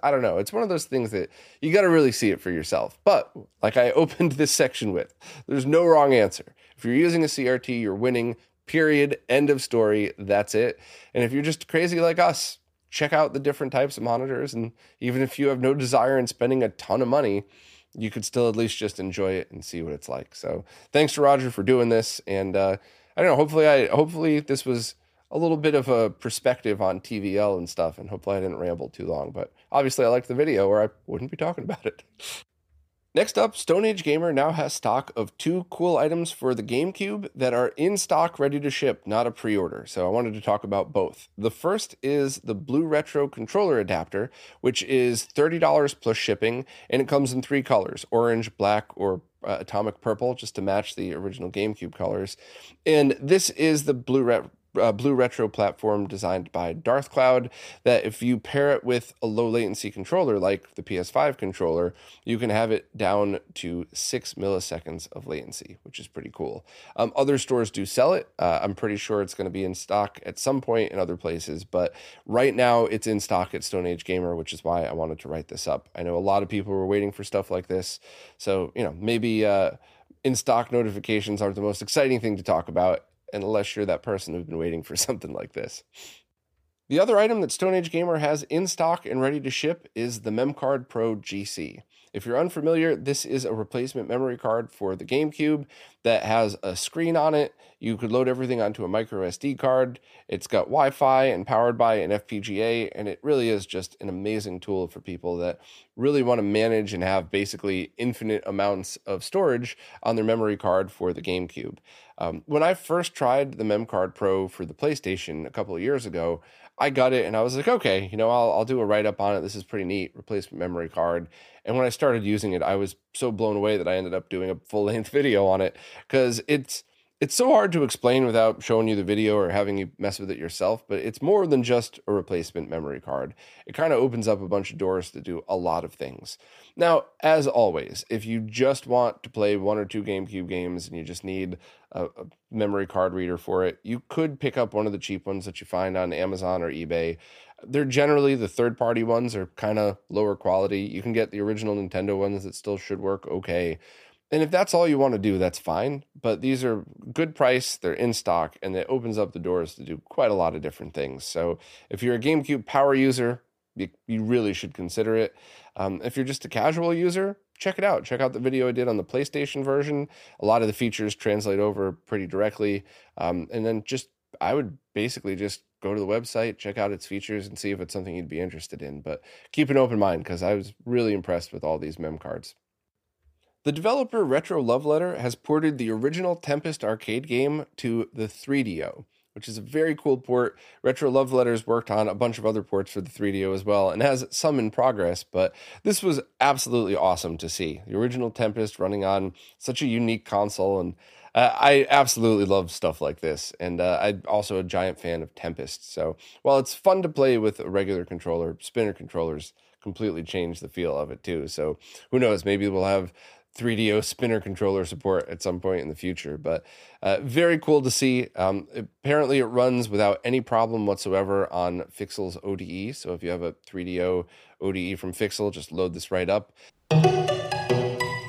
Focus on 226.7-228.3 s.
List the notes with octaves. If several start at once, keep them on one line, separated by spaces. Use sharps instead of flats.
D#3
F#4
D5
G#5
B2
B5